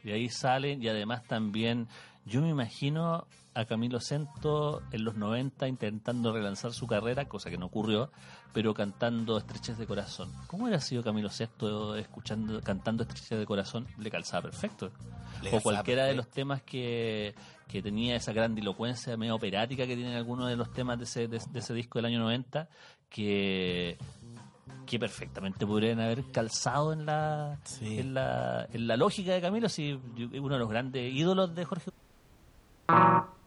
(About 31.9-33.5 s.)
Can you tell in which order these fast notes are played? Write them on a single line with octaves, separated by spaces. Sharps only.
E3 A#2 F#3